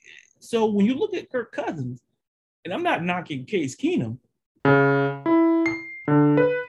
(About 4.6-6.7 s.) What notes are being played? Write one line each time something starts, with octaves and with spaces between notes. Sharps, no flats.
C#3
E4
C7
D3
B4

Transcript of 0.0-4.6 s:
So when you look at Kirk Cousins, and I'm not knocking Case Keenum,